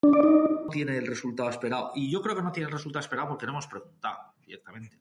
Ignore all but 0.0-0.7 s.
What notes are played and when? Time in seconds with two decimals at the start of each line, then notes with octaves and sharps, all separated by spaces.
0.03 D4
0.13 D5
0.23 D#4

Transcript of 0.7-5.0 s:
tiene el resultado esperado. Y yo creo que no tiene el resultado esperado porque no hemos preguntado directamente.